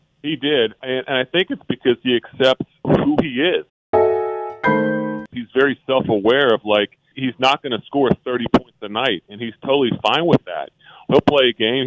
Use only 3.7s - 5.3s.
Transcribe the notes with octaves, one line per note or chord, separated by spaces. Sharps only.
F#4 A4 D#5 E5 G#5
D#3 A3 C5 B5 G6 C7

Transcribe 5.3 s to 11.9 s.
He's very self-aware of like he's not going to score 30 points a night, and he's totally fine with that. He'll play a game.